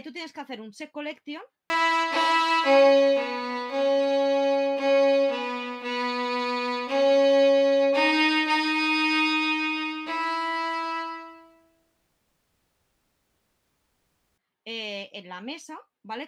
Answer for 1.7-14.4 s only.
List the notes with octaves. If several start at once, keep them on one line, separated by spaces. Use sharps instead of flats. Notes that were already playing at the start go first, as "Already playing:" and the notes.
Already playing: E4
E4
C#4
B3
C#4
C#4
B3
B3
C#4
D#4
D#4
E4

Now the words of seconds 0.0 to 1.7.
Tú tienes que hacer un set collection